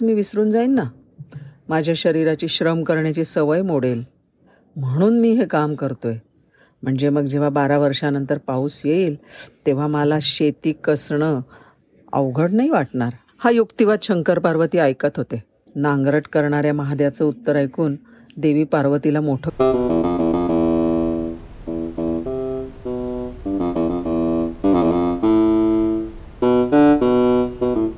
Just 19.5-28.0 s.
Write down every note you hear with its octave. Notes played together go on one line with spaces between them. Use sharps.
C3
B2
E2
F2
E2
F2
E2
E2
E2
C3
B2
G2
F2
E2
F2
E2
G2
F2
E2
F2
A2
B2
D3
B2
B2
A2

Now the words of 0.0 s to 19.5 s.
मी विसरून जाईन ना. माझ्या शरीराची श्रम करण्याची सवय मोडेल. म्हणून मी हे काम करतो आहे म्हणजे मग जेव्हा बारा वर्षानंतर पाऊस येईल तेव्हा मला शेती कसणं अवघड नाही वाटणार? हा युक्तिवाद शंकर पार्वती ऐकत होते. नांगरट करणाऱ्या महाद्याचं उत्तर ऐकून देवी पार्वतीला मोठं